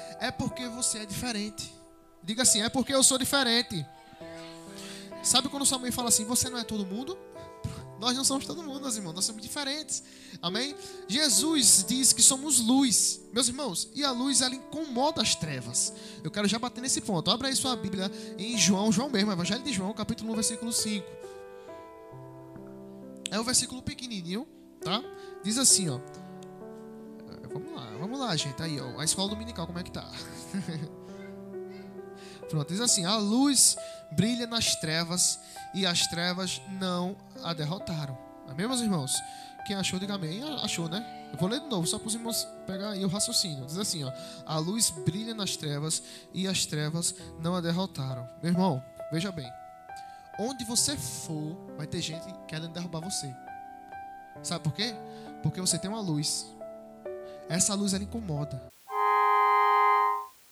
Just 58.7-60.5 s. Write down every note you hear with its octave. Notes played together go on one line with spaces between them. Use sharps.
G#4 G5 A#5 C6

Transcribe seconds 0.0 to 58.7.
é porque você é diferente. Diga assim: é porque eu sou diferente. Sabe quando sua mãe fala assim: você não é todo mundo? Nós não somos todo mundo, meus irmãos, nós somos diferentes. Amém? Jesus diz que somos luz. Meus irmãos, e a luz ela incomoda as trevas. Eu quero já bater nesse ponto. Abra aí sua Bíblia em João, João mesmo, Evangelho de João, capítulo 1, versículo 5. É um versículo pequenininho, tá? Diz assim, ó. Lá, lá, gente. Aí, ó. A escola dominical, como é que tá? Pronto, diz assim: A luz brilha nas trevas e as trevas não a derrotaram. Amém, meus irmãos? Quem achou, diga amém. Ah, achou, né? Eu vou ler de novo, só para os irmãos pegar aí o raciocínio. Diz assim, ó. A luz brilha nas trevas e as trevas não a derrotaram. Meu irmão, veja bem. Onde você for, vai ter gente querendo derrubar você. Sabe por quê? Porque você tem uma luz. Essa luz ela incomoda.